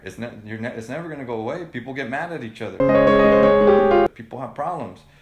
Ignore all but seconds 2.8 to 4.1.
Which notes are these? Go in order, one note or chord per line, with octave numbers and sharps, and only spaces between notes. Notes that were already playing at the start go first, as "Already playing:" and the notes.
Already playing: C#3 C5
G#3 D#5
C#5
G#3 C#5
D#5
G#3
C5
G#3 C#5
G#3
G4
G#3
F4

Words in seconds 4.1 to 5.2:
People have problems.